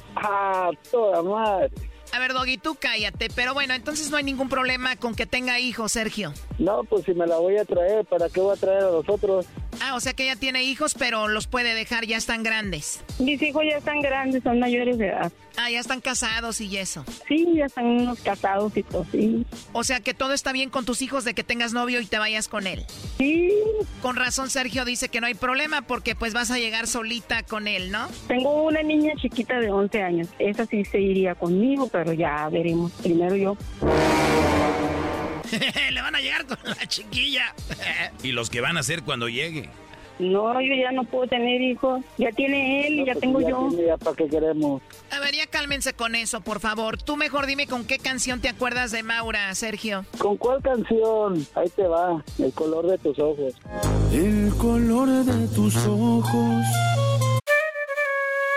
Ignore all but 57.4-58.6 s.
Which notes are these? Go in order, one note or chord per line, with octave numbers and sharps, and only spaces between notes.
D5
D#5
D5
C#5
D5
C#5